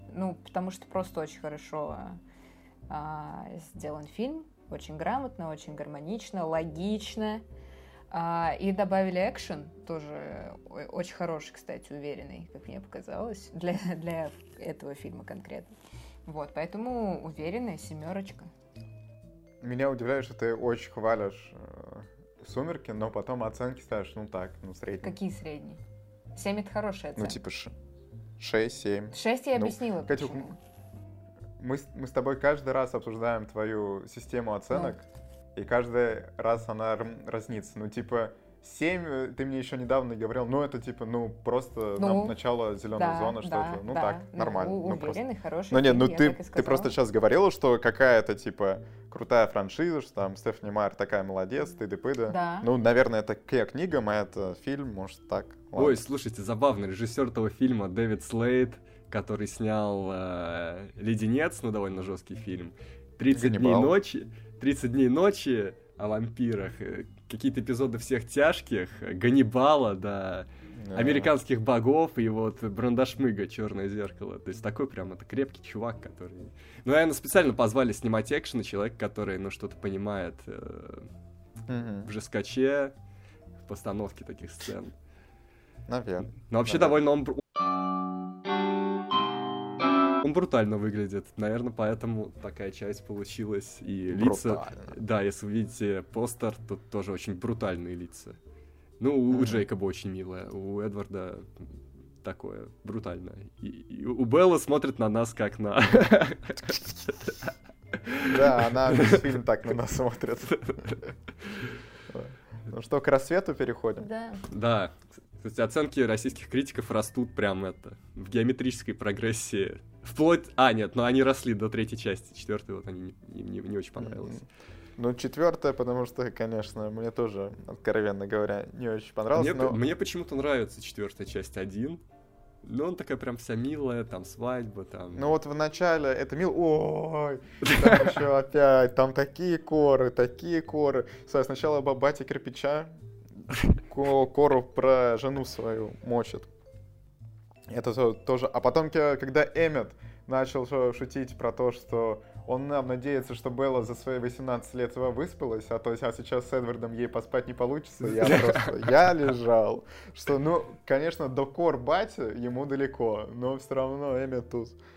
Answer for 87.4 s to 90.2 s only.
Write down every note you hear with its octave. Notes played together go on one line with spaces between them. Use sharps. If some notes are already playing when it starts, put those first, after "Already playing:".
F#2 D5
G3 D4 F#4
G#2 C3 C6
C4 C#4 E4 F#4 C5 D5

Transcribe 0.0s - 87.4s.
ну, потому что просто очень хорошо сделан фильм, очень грамотно, очень гармонично, логично. А, и добавили экшен, тоже очень хороший, кстати, уверенный, как мне показалось, для, для этого фильма конкретно. Вот, поэтому уверенная семерочка. Меня удивляет, что ты очень хвалишь э, «Сумерки», но потом оценки ставишь, ну так, ну средние. Какие средние? 7 это хорошая оценка. Ну типа 6-7. 6 я ну, объяснила, ну, Катюк, Мы, мы с тобой каждый раз обсуждаем твою систему оценок, ну. и каждый раз она разнится. Ну типа 7, э, ты мне еще недавно говорил, ну это типа, ну просто ну, там, начало зеленой да, зоны, что да, это, ну да. так, ну, нормально. Ну, уверенный, просто. хороший. Ну нет, ну ты, ты просто сейчас говорила, что какая-то типа крутая франшиза, что там Стефани Майер такая молодец, ты дыпыда. Да. Ну, наверное, это к книгам, а это фильм, может так. Ладно. Ой, слушайте, забавно, режиссер этого фильма Дэвид Слейд, который снял э, «Леденец», ну довольно жесткий фильм, «30 дней ночи», «30 дней ночи», о вампирах, э, какие-то эпизоды всех тяжких, Ганнибала, да, yeah. американских богов и вот Брандашмыга, Черное зеркало. То есть такой прям это крепкий чувак, который... Ну, наверное, специально позвали снимать экшен, человек, который, ну, что-то понимает э, mm-hmm. в жескаче, в постановке таких сцен. Наверное. Но вообще Наверное. довольно он,